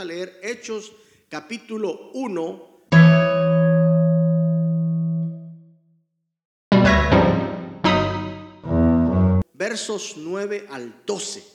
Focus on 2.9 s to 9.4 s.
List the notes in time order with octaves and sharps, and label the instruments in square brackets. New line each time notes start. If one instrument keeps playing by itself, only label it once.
[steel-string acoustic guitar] E3 C#5 D#5
[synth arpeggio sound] B2 G3
D2 B4 C#5 E5 A#6
G#2 C#3 F3 G3 C4 D#4
G1 F#3 D#4 B5 D#6
[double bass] E2
F#2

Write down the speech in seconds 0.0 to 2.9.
leer Hechos capítulo 1,